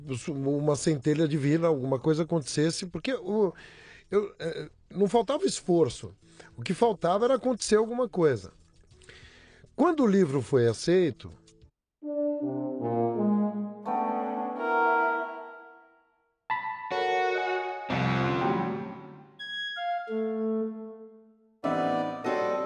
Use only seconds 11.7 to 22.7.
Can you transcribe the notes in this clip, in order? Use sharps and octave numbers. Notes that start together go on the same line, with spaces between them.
D4
C3
A#2
G#3
A3 B3 C#4 D4 G5
E4 A#4
A5 B5
F#4 A4 A#4 C#5
D#5 G#5
C2 F3 C4 F4
D3 C#4 C6
A2 F#3 G3 G5
G#6
F5
A3
A1 B3 C4 D#4 D5 E5
G3 C4 F#4 A4 C#5 D#5